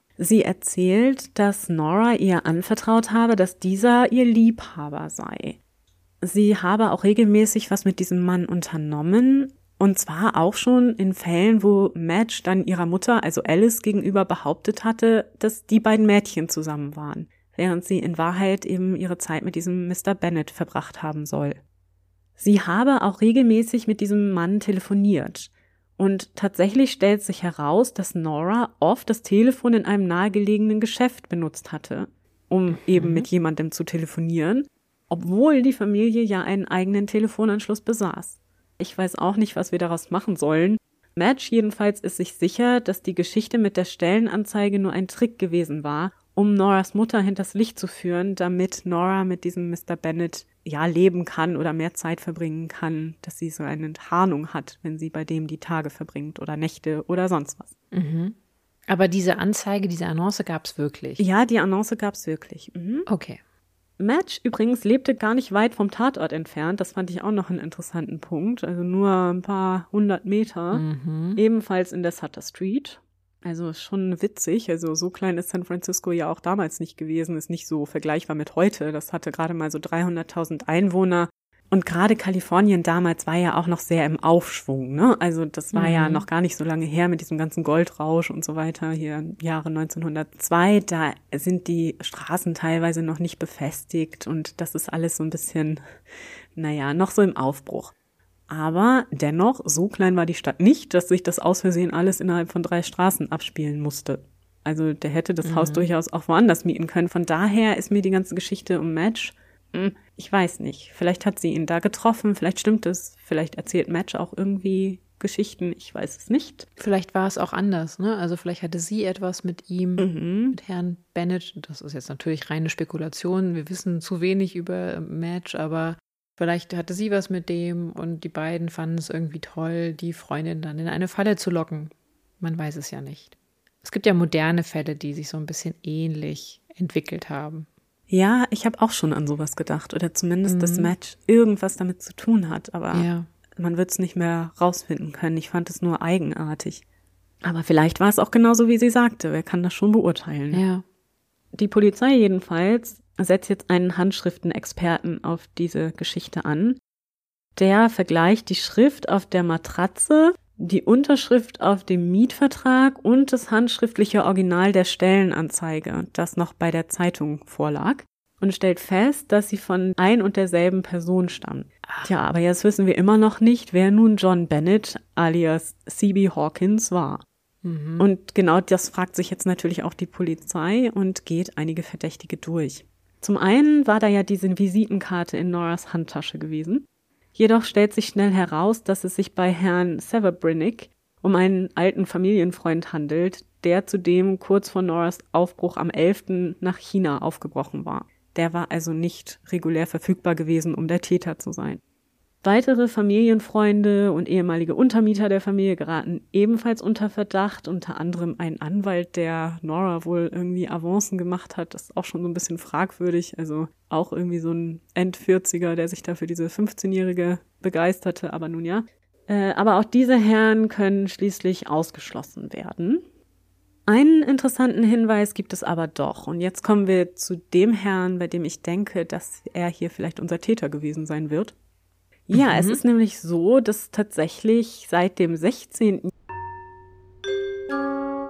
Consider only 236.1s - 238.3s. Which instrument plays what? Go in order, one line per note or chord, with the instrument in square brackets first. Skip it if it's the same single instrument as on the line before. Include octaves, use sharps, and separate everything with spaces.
[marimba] F#2
G4 C5
[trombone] C#4 [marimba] D6 F6 G#6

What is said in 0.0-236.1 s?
Sie erzählt, dass Nora ihr anvertraut habe, dass dieser ihr Liebhaber sei. Sie habe auch regelmäßig was mit diesem Mann unternommen, und zwar auch schon in Fällen, wo Madge dann ihrer Mutter, also Alice, gegenüber behauptet hatte, dass die beiden Mädchen zusammen waren, während sie in Wahrheit eben ihre Zeit mit diesem Mr. Bennett verbracht haben soll. Sie habe auch regelmäßig mit diesem Mann telefoniert. Und tatsächlich stellt sich heraus, dass Nora oft das Telefon in einem nahegelegenen Geschäft benutzt hatte, um mhm. eben mit jemandem zu telefonieren, obwohl die Familie ja einen eigenen Telefonanschluss besaß. Ich weiß auch nicht, was wir daraus machen sollen. Madge jedenfalls ist sich sicher, dass die Geschichte mit der Stellenanzeige nur ein Trick gewesen war, um Noras Mutter hinters Licht zu führen, damit Nora mit diesem Mr. Bennett ja leben kann oder mehr Zeit verbringen kann, dass sie so eine Tarnung hat, wenn sie bei dem die Tage verbringt oder Nächte oder sonst was. Mhm. Aber diese Anzeige, diese Annonce gab es wirklich? Ja, die Annonce gab es wirklich. Mhm. Okay. Match übrigens lebte gar nicht weit vom Tatort entfernt. Das fand ich auch noch einen interessanten Punkt. Also nur ein paar hundert Meter. Mhm. Ebenfalls in der Sutter Street. Also schon witzig. Also so klein ist San Francisco ja auch damals nicht gewesen. Ist nicht so vergleichbar mit heute. Das hatte gerade mal so 300.000 Einwohner. Und gerade Kalifornien damals war ja auch noch sehr im Aufschwung, ne? Also das war mhm. ja noch gar nicht so lange her mit diesem ganzen Goldrausch und so weiter, hier Jahre 1902. Da sind die Straßen teilweise noch nicht befestigt und das ist alles so ein bisschen, naja, noch so im Aufbruch. Aber dennoch, so klein war die Stadt nicht, dass sich das aus Versehen alles innerhalb von drei Straßen abspielen musste. Also der hätte das mhm. Haus durchaus auch woanders mieten können. Von daher ist mir die ganze Geschichte um Match hm, ich weiß nicht. Vielleicht hat sie ihn da getroffen, vielleicht stimmt es, vielleicht erzählt Match auch irgendwie Geschichten, ich weiß es nicht. Vielleicht war es auch anders, ne? Also vielleicht hatte sie etwas mit ihm, mhm. mit Herrn Bennett. Das ist jetzt natürlich reine Spekulation. Wir wissen zu wenig über Match, aber vielleicht hatte sie was mit dem und die beiden fanden es irgendwie toll, die Freundin dann in eine Falle zu locken. Man weiß es ja nicht. Es gibt ja moderne Fälle, die sich so ein bisschen ähnlich entwickelt haben. Ja, ich habe auch schon an sowas gedacht oder zumindest mhm. das Match irgendwas damit zu tun hat, aber ja. man wird es nicht mehr rausfinden können. Ich fand es nur eigenartig. Aber vielleicht war es auch genauso, wie sie sagte. Wer kann das schon beurteilen? Ja. Die Polizei jedenfalls setzt jetzt einen Handschriftenexperten auf diese Geschichte an. Der vergleicht die Schrift auf der Matratze die Unterschrift auf dem Mietvertrag und das handschriftliche Original der Stellenanzeige, das noch bei der Zeitung vorlag, und stellt fest, dass sie von ein und derselben Person stammen. Tja, aber jetzt wissen wir immer noch nicht, wer nun John Bennett alias C.B. Hawkins war. Mhm. Und genau das fragt sich jetzt natürlich auch die Polizei und geht einige Verdächtige durch. Zum einen war da ja diese Visitenkarte in Noras Handtasche gewesen. Jedoch stellt sich schnell heraus, dass es sich bei Herrn Severbrinnick um einen alten Familienfreund handelt, der zudem kurz vor Noras Aufbruch am 11. nach China aufgebrochen war. Der war also nicht regulär verfügbar gewesen, um der Täter zu sein. Weitere Familienfreunde und ehemalige Untermieter der Familie geraten ebenfalls unter Verdacht, unter anderem ein Anwalt, der Nora wohl irgendwie Avancen gemacht hat. Das ist auch schon so ein bisschen fragwürdig. Also auch irgendwie so ein End-40er, der sich da für diese 15-Jährige begeisterte, aber nun ja. Äh, aber auch diese Herren können schließlich ausgeschlossen werden. Einen interessanten Hinweis gibt es aber doch. Und jetzt kommen wir zu dem Herrn, bei dem ich denke, dass er hier vielleicht unser Täter gewesen sein wird. Ja, mhm. es ist nämlich so, dass tatsächlich seit dem 16.